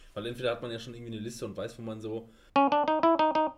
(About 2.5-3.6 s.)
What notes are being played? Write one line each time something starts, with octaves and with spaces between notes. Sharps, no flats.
C#4
D4
D#4
E4
D#4
D#4